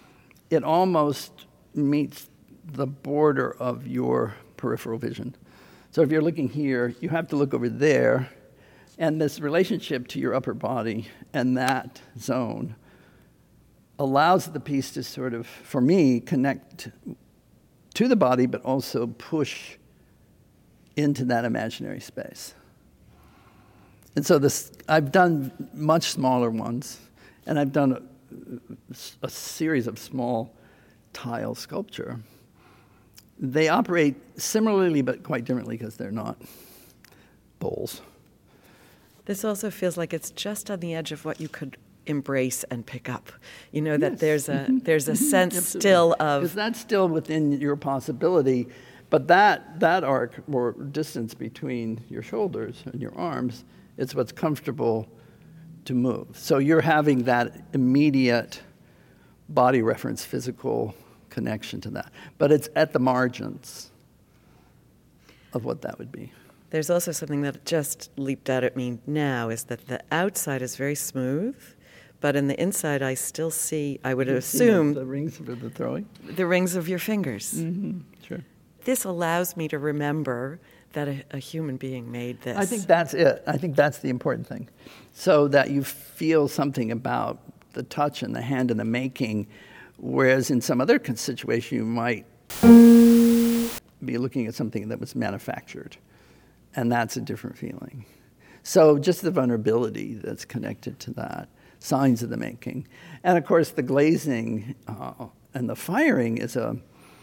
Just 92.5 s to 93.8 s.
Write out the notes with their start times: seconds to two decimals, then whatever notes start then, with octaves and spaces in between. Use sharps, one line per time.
92.63 A#3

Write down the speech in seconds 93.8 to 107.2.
be looking at something that was manufactured, and that's a different feeling. So just the vulnerability that's connected to that, signs of the making, and of course the glazing uh, and the firing is a